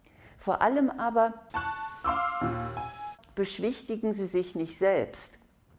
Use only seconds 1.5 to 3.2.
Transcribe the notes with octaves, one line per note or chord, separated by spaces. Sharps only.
A5 C#6 F#6
F5 C6 D6 E6
D#2 A#2
G#5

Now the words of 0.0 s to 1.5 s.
Vor allem aber